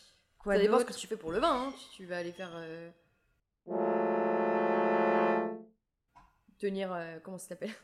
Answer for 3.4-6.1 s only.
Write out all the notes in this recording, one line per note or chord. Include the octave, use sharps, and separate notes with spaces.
F3 F#3 G#3 A3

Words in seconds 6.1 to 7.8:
tenir. euh, comment ça s'appelle?